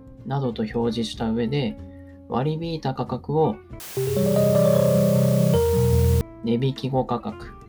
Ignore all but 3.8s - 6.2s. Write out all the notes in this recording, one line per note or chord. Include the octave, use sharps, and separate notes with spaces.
C3 G4
G#4
E3 G3 C#5
D5
C3 D#5
E3 G3 D5
C#5
C3 C5
E3 G3
C3
E3 G3
E2 A#4
B2 F#3
E2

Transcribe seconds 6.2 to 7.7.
値引き後価格、